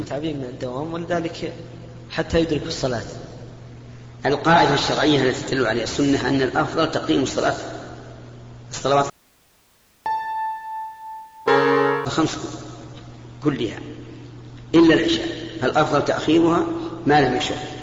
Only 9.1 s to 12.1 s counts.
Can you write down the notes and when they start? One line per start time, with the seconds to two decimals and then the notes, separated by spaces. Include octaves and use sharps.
10.06 A5
11.48 C#3 A4 A#4 C6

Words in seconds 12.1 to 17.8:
الخمس كلها إلا العشاء فالأفضل تأخيرها ما لم يشق